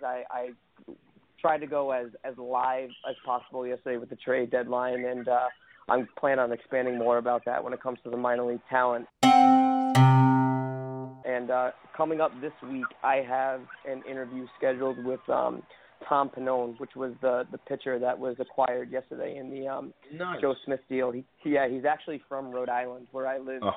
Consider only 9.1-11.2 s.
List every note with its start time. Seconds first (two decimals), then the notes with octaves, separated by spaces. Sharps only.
9.23 C4 F#5
9.95 C3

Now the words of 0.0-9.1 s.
I, I tried to go as as live as possible yesterday with the trade deadline, and uh, I'm planning on expanding more about that when it comes to the minor league talent.